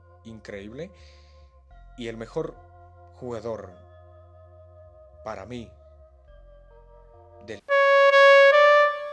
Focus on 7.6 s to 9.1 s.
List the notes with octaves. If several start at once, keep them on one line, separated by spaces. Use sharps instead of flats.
C#5
C#5
D5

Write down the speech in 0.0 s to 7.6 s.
Increíble. Y el mejor jugador para mí del